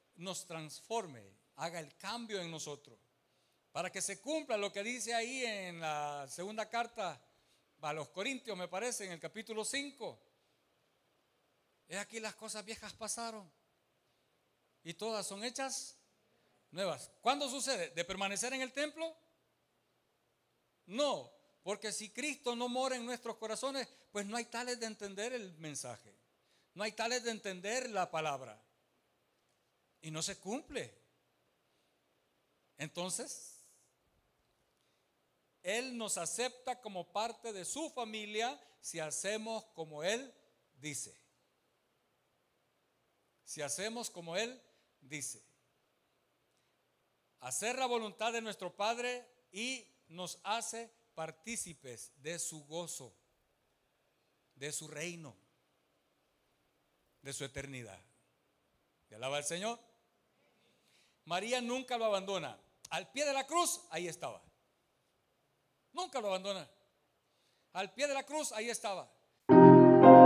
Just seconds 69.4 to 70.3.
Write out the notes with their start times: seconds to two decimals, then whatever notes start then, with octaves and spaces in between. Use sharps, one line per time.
69.49 C3 F3 D#4
70.01 C4 D#4 C5 F5